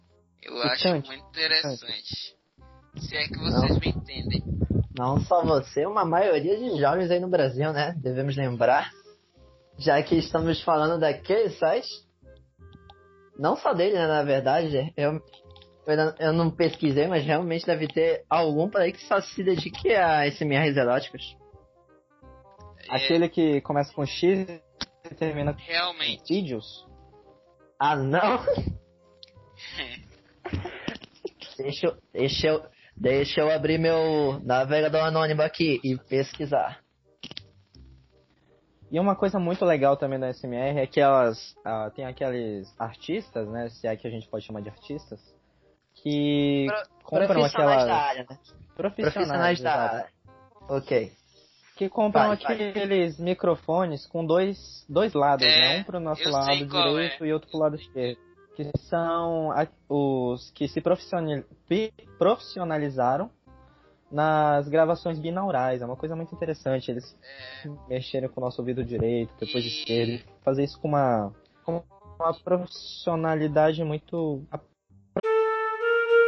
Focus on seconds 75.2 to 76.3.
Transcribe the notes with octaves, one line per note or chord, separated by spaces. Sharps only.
A4
A#4
A#4